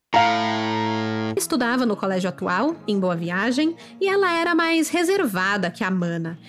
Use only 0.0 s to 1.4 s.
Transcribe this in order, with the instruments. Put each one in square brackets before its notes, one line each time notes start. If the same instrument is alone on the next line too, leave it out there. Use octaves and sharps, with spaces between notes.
[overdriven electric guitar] A2 [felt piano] F5 A#5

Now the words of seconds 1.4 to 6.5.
estudava no colégio atual, em Boa Viagem, e ela era mais reservada que a Mana